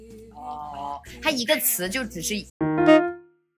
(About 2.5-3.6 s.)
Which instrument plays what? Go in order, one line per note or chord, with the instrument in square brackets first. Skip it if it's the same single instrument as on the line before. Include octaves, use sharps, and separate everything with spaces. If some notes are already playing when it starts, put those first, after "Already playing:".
[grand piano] D#3
F4
[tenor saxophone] D#4